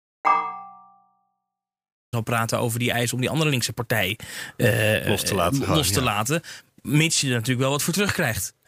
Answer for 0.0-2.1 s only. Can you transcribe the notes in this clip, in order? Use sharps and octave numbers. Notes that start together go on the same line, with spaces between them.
F#5 G5 A#5 D6